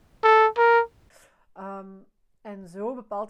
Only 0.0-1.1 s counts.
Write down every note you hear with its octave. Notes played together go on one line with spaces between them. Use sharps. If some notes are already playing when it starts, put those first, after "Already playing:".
A4
A#4